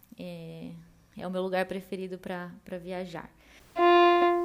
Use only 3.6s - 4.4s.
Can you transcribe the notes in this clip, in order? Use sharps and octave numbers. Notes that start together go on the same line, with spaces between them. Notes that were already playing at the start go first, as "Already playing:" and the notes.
F4